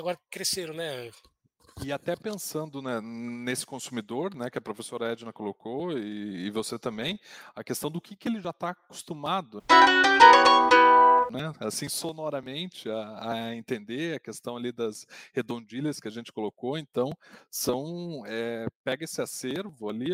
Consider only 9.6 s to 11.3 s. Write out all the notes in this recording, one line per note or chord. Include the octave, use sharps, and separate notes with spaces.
C#4 E4 F#4 E5
G5
F#4 F#5
G4 G5
B3 E4 G4 A#4 A#5
C#5 C#6
C#5 C#6
B3 E4 G4